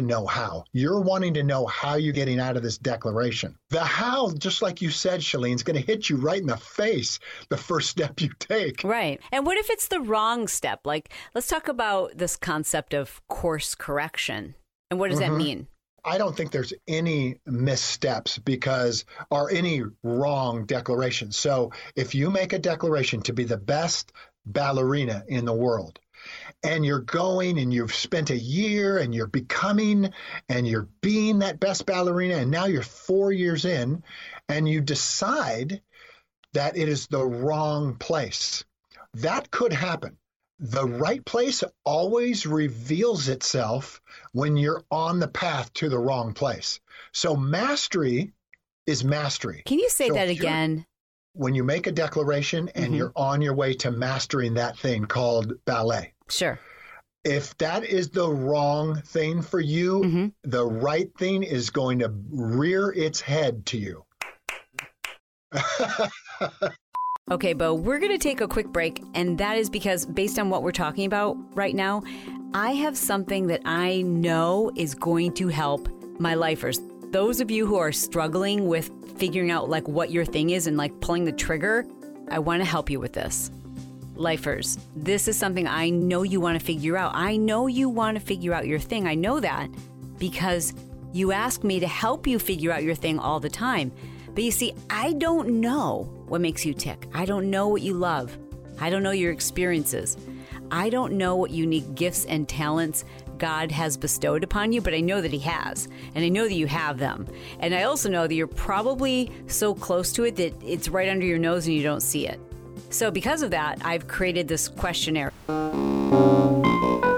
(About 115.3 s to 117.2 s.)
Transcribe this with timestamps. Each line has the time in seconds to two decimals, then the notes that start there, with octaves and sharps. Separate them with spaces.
115.48 D#3
115.73 C#2
116.11 G2 C3 C#4
116.64 A#1 C6
116.82 B1
117.03 F#1 B4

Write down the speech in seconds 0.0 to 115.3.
know how. You're wanting to know how you're getting out of this declaration. The how, just like you said, Chalene, is going to hit you right in the face the first step you take. Right. And what if it's the wrong step? Like, let's talk about this concept of course correction. And what does that mm-hmm. mean? I don't think there's any missteps because, or any wrong declarations. So if you make a declaration to be the best ballerina in the world, and you're going and you've spent a year and you're becoming and you're being that best ballerina, and now you're four years in, and you decide that it is the wrong place. That could happen. The right place always reveals itself when you're on the path to the wrong place. So mastery is mastery. Can you say So that again? When you make a declaration and Mhm. you're on your way to mastering that thing called ballet. Sure. If that is the wrong thing for you, Mhm. the right thing is going to rear its head to you. Okay, Bo, we're going to take a quick break. And that is because, based on what we're talking about right now, I have something that I know is going to help my lifers. Those of you who are struggling with figuring out like what your thing is and like pulling the trigger, I want to help you with this. Lifers, this is something I know you want to figure out. I know you want to figure out your thing. I know that because you ask me to help you figure out your thing all the time. But you see, I don't know what makes you tick. I don't know what you love. I don't know your experiences. I don't know what unique gifts and talents God has bestowed upon you, but I know that He has. And I know that you have them. And I also know that you're probably so close to it that it's right under your nose and you don't see it. So, because of that, I've created this questionnaire.